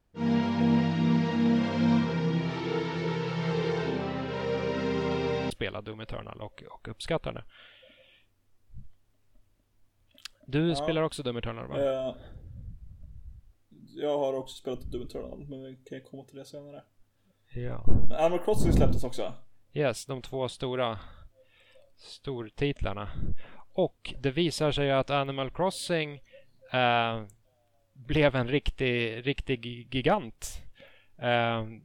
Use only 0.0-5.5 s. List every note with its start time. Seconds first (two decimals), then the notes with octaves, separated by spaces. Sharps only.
0.13 G2 E3 A#3 A#4
1.50 C5
1.96 F2 C3 E3 A#4
2.41 A4
2.88 A#4
3.33 C5
3.79 E2 C3 G3 C4
4.25 A#4
4.71 C5
5.17 A#4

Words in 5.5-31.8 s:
spela Doom Eternal och, och uppskattar det. Du Ja. spelar också Doom Eternal va? Eh, jag har också spelat Doom Eternal, men vi kan komma till det senare. Ja. Men Animal Crossing släpptes också. Yes, de två stora stortitlarna. Och det visar sig att Animal Crossing eh, blev en riktig, riktig gigant. Eh,